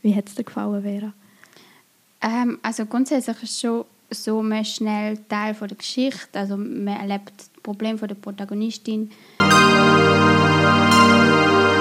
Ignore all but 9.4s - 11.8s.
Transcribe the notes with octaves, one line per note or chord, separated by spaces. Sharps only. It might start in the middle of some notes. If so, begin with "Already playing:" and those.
Already playing: G2 D#3 G3 A#3 C6 D#6 F6
D#6 G6
C6 F6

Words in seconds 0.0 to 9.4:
Wie hat es dir gefallen, Vera? Ähm, also grundsätzlich ist es schon so, man schnell Teil von der Geschichte, also man erlebt das Problem von der Protagonistin,